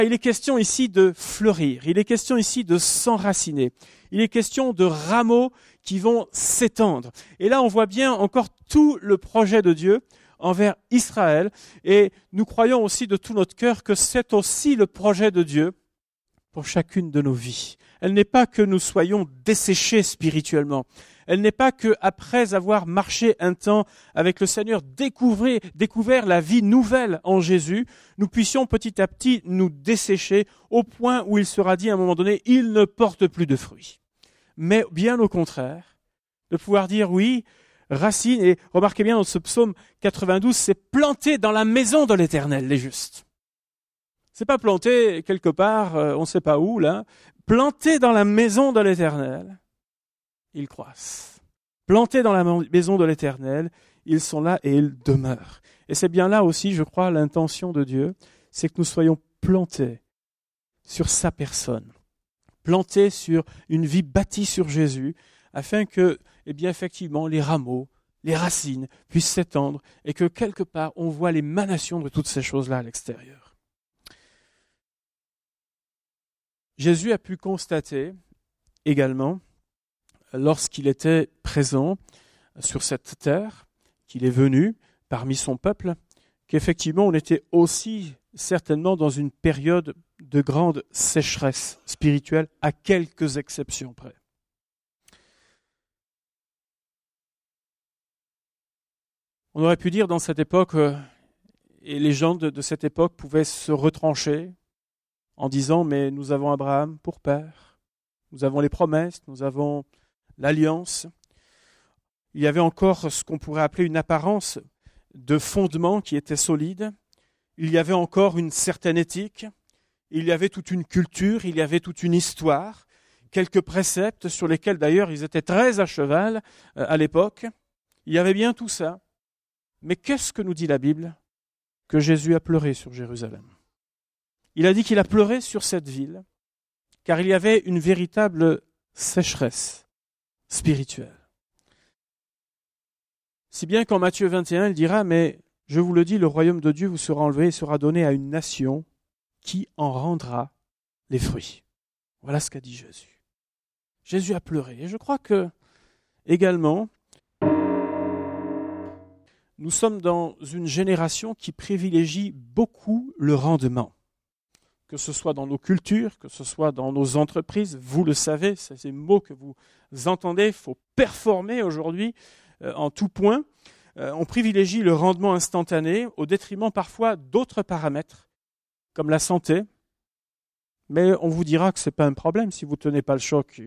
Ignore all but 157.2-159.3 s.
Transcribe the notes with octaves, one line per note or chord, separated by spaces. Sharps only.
F#2 C#3 D4 D#4